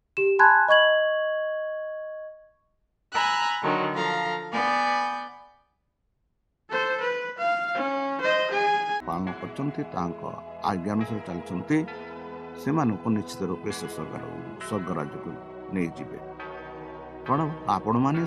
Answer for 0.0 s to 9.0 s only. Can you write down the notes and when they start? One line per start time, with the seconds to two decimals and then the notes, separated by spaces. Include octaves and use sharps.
0.17 G4 E7
0.39 G#5 A5 B5 C6 F#6 G#6
0.68 D#5 C#6 G#6 F#7
3.13 G#5 A#5 B5 E6 F#6
3.62 D3 D#3 F#3
3.93 F3 A4 F5 A#5
4.51 B3 D5 G#5 G6
6.70 A4 C5
7.02 B4
7.38 F5
7.74 C#4
8.21 C5 D#5
8.51 G#4 G#5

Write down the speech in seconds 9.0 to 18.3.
ପାଳନ କରିଛନ୍ତି ତାହାଙ୍କ ଆଜ୍ଞା ଅନୁସାରେ ଚାଲିଛନ୍ତି ସେମାନଙ୍କୁ ନିଶ୍ଚିତ ରୂପେ ସେ ସ୍ୱର୍ଗ ସ୍ୱର୍ଗରାଜକୁ ନେଇଯିବେ। କ'ଣ ଆପଣମାନେ